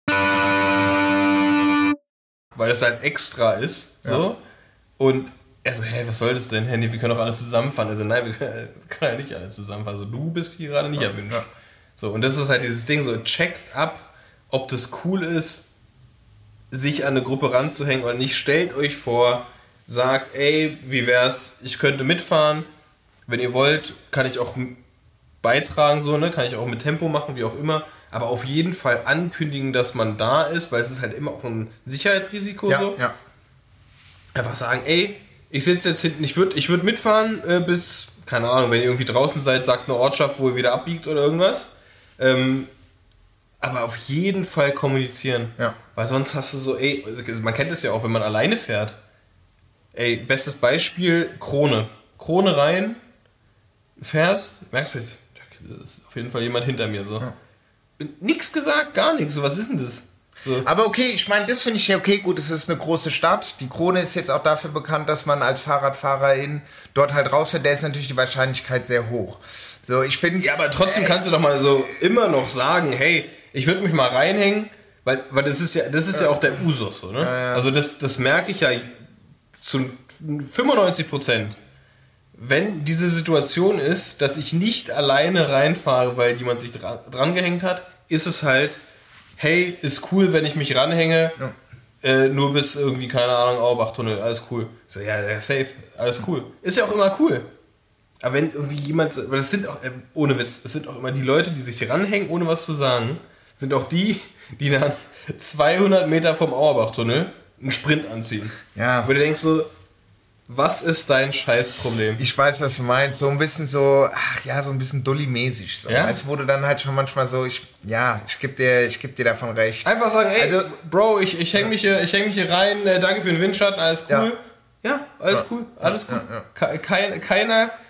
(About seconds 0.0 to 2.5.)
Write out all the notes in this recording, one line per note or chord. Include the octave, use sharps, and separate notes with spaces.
D4 B4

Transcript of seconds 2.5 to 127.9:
weil es halt extra ist. So. Und er so, hä, was soll das denn, Handy? Wir können doch alle zusammenfahren. Also nein, wir können, ja nicht alle zusammenfahren. Also du bist hier gerade nicht erwünscht. ja. So, und das ist halt dieses Ding, so check ab, ob das cool ist, sich an eine Gruppe ranzuhängen oder nicht. Stellt euch vor, sagt, ey, wie wär's, ich könnte mitfahren. Wenn ihr wollt, kann ich auch beitragen, so, ne? Kann ich auch mit Tempo machen, wie auch immer. Aber auf jeden Fall ankündigen, dass man da ist, weil es ist halt immer auch ein Sicherheitsrisiko Ja, so. ja. Einfach sagen, ey, ich sitze jetzt hinten, ich würde ich würd mitfahren äh, bis, keine Ahnung, wenn ihr irgendwie draußen seid, sagt eine Ortschaft, wo ihr wieder abbiegt oder irgendwas. Ähm, aber auf jeden Fall kommunizieren. Ja. Weil sonst hast du so, ey, man kennt es ja auch, wenn man alleine fährt. Ey, bestes Beispiel, Krone. Krone rein, fährst, merkst du, da ist auf jeden Fall jemand hinter mir so. Und Nix gesagt, gar nichts. So, was ist denn das? So. Aber okay, ich meine, das finde ich ja okay. Gut, es ist eine große Stadt. Die Krone ist jetzt auch dafür bekannt, dass man als Fahrradfahrerin dort halt rausfährt. Da ist natürlich die Wahrscheinlichkeit sehr hoch. So, ich finde. Ja, aber trotzdem kannst du doch mal so immer noch sagen, hey, ich würde mich mal reinhängen, weil, weil das ist ja, das ist ja, auch der Usus, so, ne? Also das, das merke ich ja zu 95 Prozent. Wenn diese Situation ist, dass ich nicht alleine reinfahre, weil jemand sich dran, dran gehängt hat, ist es halt, hey, ist cool, wenn ich mich ranhänge, äh, nur bis irgendwie, keine Ahnung, Auerbach-Tunnel, alles cool. So, ja, ja, safe, alles cool. Ist ja auch immer cool. Aber wenn irgendwie jemand, weil das sind auch, äh, ohne Witz, das sind auch immer die Leute, die sich ranhängen, ohne was zu sagen, sind auch die, die dann 200 Meter vom Auerbach-Tunnel einen Sprint anziehen. Ja. Wo du denkst so, was ist dein Scheißproblem? Ich weiß, was du meinst. So ein bisschen so, ach ja, so ein bisschen Dulli-mäßig. So. Ja? Als wurde dann halt schon manchmal so, ich, ja, ich geb dir, ich geb dir davon recht. Einfach sagen, ey, Also- Bro, ich, ich hänge mich, hier- ich häng mich hier rein, äh, danke für den Windschatten, alles cool. Ja, alles Ja. cool, alles Ja, cool. ja. Ke- Kein, keiner,